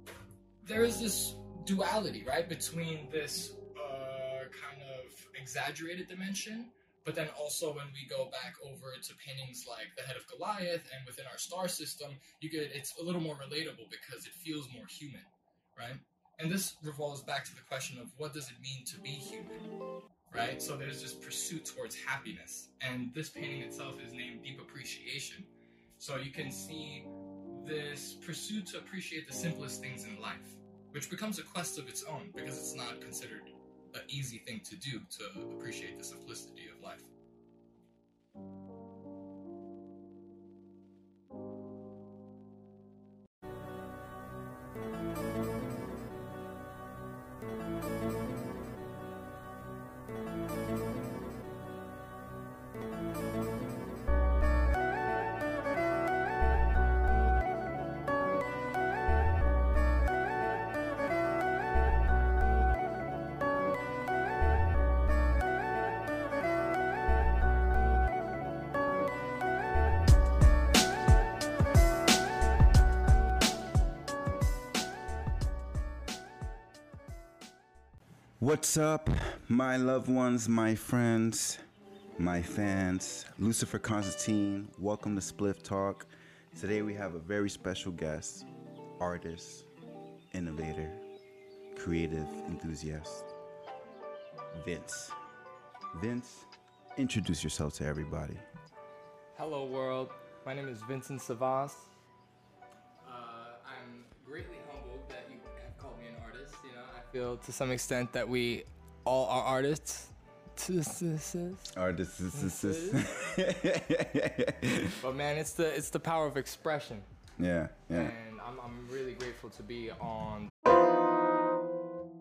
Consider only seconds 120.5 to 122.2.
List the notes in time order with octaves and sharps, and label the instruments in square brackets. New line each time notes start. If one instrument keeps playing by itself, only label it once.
[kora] E3 F3 B3 [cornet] D#4 [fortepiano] F4 B4 [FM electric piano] C5